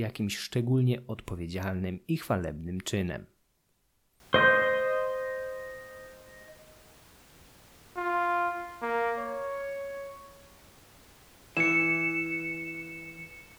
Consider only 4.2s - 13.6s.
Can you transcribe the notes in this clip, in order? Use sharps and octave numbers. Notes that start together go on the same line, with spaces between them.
C5 D#5 C6 G6
F4
A#3
C#5
E3 C#7 E7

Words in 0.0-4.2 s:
jakimś szczególnie odpowiedzialnym i chwalebnym czynem.